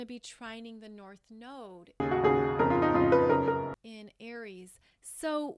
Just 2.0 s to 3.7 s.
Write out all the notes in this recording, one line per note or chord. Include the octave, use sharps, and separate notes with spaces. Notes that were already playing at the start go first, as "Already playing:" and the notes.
Already playing: D#2 C#3 G#4
F#4
D#2 C#3 G#4
F2 C#3 A#4
F4
D#4
F2 C#3 F4
B4
F#2 C#3 A#4
A#4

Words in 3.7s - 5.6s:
in Aries. So